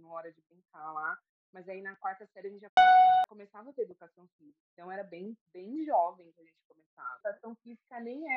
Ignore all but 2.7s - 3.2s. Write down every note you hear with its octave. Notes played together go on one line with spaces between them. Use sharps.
F#5